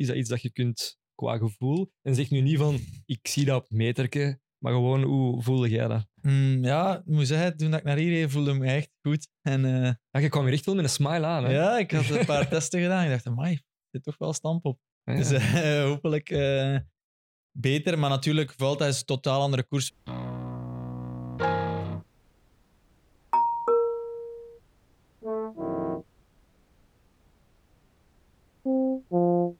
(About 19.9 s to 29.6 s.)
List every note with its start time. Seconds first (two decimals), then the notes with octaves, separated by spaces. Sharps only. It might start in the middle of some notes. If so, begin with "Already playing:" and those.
20.08 B1
21.40 G2 E3 A#4 C5 G#5
23.33 A#5
23.68 A#4
25.24 A3
25.57 A#1 F2 D#3 F#3 E4
28.65 C4
29.12 F3